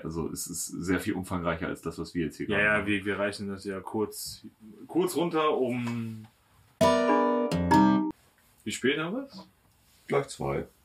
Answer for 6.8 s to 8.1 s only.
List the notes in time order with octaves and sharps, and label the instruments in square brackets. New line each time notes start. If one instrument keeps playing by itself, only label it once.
[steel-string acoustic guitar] B3 A#4 D5 [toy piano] E5 B5
[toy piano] D4 G#4 B5
[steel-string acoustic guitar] F2
[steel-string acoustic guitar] C3 G3 [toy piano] D#4 G4 A#5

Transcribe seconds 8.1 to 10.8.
wie spät haben wir's? Gleich zwei.